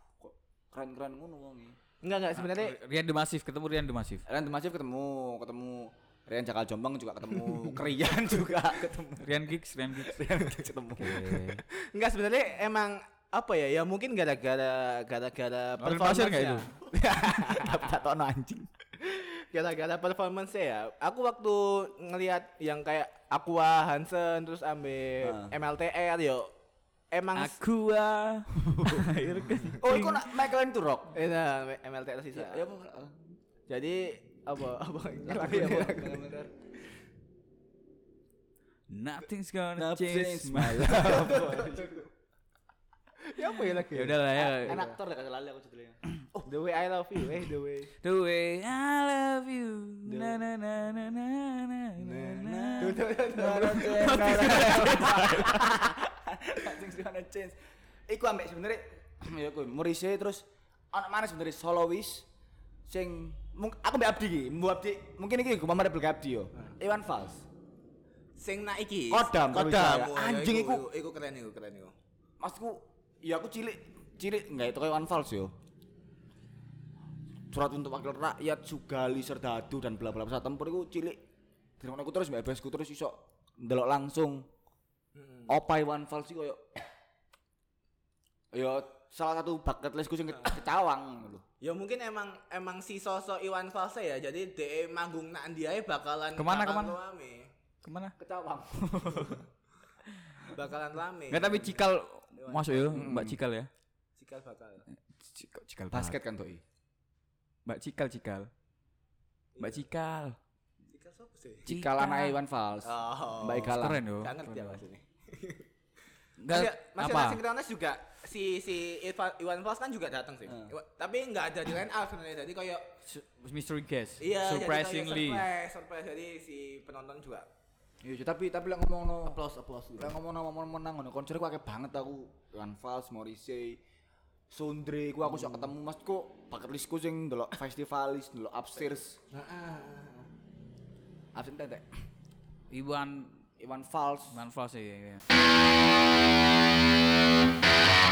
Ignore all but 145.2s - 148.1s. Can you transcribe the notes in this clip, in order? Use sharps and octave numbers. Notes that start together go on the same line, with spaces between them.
E2
E2
F#2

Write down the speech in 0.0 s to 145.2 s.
kok keren-keren ngono wonge Enggak enggak sebenarnya Rian The Massive ketemu Rian The Massive. Rian The Massive ketemu ketemu Rian Jakal Jombang juga ketemu Krian juga ketemu Rian Gigs, Rian Gigs. Rian ketemu enggak sebenarnya emang apa ya? Ya mungkin gara-gara gara-gara performance-nya. itu? dapat tatoan anjing gara-gara performance ya aku waktu ngelihat yang kayak Aqua Hansen terus ambil Ah. MLTR yo emang. Air oh itu nak Michael itu rock eh nah, MLTR sisa ya apa jadi apa apa lagu ya apa Nothing's gonna change my life ya apa ya lagi Ya udah lah ya. enak aktor deh kasih lali aku judulnya oh the way I love you eh the way The way I love you. Na na na na na na na na. Tuh, tuh, tuh, tuh. Things gonna change. Iku ambek sebenarnya ya kuwi Morrissey terus ana mana sebenarnya solois sing aku mbak Abdi iki, Mbak Abdi mungkin iki gue mamar Abdi Abdi yo. Iwan Fals. sing nak iki Kodam, kodam Brawijaya. Oh, ya, Anjing iku. iku keren iku keren iku Maksudku ya aku cilik cilik enggak itu kayak Iwan Fals yo. Surat untuk wakil rakyat Sugali Serdadu dan bla bla bla tempur iku cilik. Dengan aku terus mbak Ebesku terus iso ndelok langsung. Opa Iwan Fals iki koyo ya salah satu bucket listku sing ke- kecawang lho. Ya mungkin emang emang si sosok Iwan Fals ya. Jadi DE manggung nak dia bakalan Ke mana, bakalan ke mana? rame. Ke mana? Kecawang. Bakalan rame. Enggak tapi Cikal masuk ya, Mbak Cikal ya. Cikal bakal. Cikal, Cikal Basket kan doi. Mbak Cikal Cikal. Mbak Cikal. Cikal siapa sih? Cikal anak Iwan Fals. Oh. Mbak Igala. Keren yo. Gak ngerti apa sini. Enggak Masih apa? sinkronis juga si si Ivan, Iwan Fals kan juga datang sih. Iwa- Tapi nggak ada di line up sebenarnya. Jadi kayak Mystery guest. iya jadi kayak Surprisingly. surprise, surprise. Jadi si penonton juga Iya, tapi tapi lek ngomong no applause applause. lek ngomong no momen menang ngono konser ku akeh banget aku. Iwan Fals, Morrissey, Sundre ku aku sok ketemu Mas kok bucket listku sing ndelok festivalis, ndelok upstairs. Upstairs tetek. Iwan Iwan Fals, Iwan Fals ya. ya.